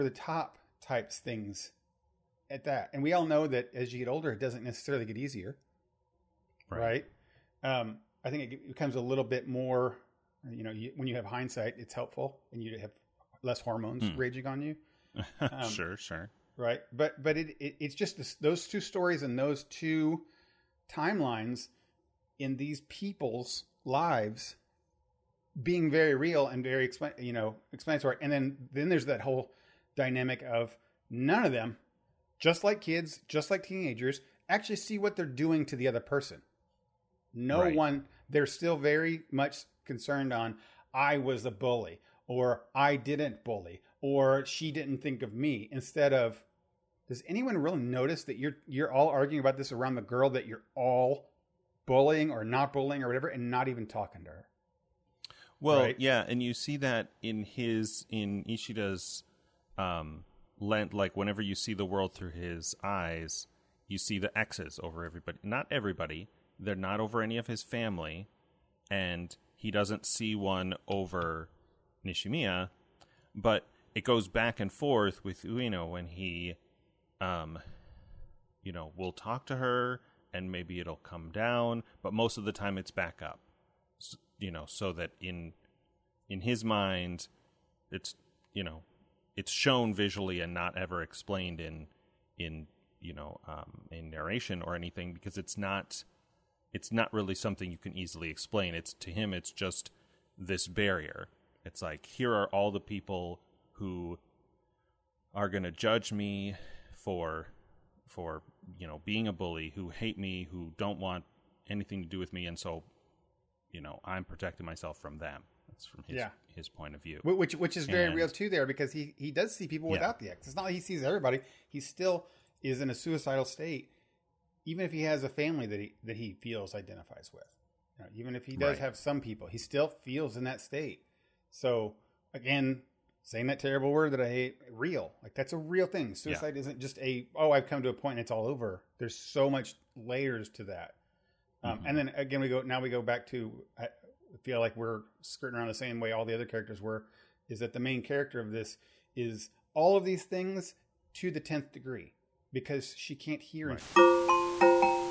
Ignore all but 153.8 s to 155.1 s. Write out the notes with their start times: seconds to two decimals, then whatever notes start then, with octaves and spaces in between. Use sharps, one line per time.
153.96 F4 C5 A#5 D6
154.29 A5 C6
154.61 F4 C5 G5 A#5
154.82 G5 A#5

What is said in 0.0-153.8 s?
the top types things at that. And we all know that as you get older it doesn't necessarily get easier right? Um, I think it becomes a little bit more, you know, you, when you have hindsight, it's helpful and you have less hormones Hmm. raging on you, Um, sure, sure. right? But but it, it it's just this, those two stories and those two timelines in these people's lives being very real and very expla- you know explanatory, and then then there's that whole dynamic of none of them, just like kids, just like teenagers, actually see what they're doing to the other person. No Right. one, they're still very much concerned on, I was a bully, or I didn't bully, or she didn't think of me, instead of, does anyone really notice that you're you're all arguing about this around the girl that you're all bullying or not bullying or whatever, and not even talking to her? Well, Right. yeah, and you see that in his in Ishida's um lent like whenever you see the world through his eyes, you see the X's over everybody. Not everybody. They're not over any of his family, and he doesn't see one over Nishimiya, but it goes back and forth with Ueno when he um you know, will talk to her and maybe it'll come down, but most of the time it's back up. S- you know so that in in his mind it's you know it's shown visually and not ever explained in in you know um in narration or anything because it's not it's not really something you can easily explain it's to him it's just this barrier it's like here are all the people who are going to judge me for for you know being a bully who hate me who don't want anything to do with me and so you know i'm protecting myself from them that's from his Yeah. his point of view which which is very And- real too there because he he does see people Yeah. without the X. It's not like he sees everybody. He still is in a suicidal state, even if he has a family that he that he feels identifies with. You know, even if he does Right. have some people, he still feels in that state. So again, saying that terrible word that I hate, real. Like that's a real thing. Suicide isn't just a oh I've come to a point and it's all over. There's so much layers to that. Um, Mm-hmm. And then again, we go now we go back to I feel like we're skirting around the same way all the other characters were. Is that the main character of this is all of these things to the tenth degree. Because she can't hear and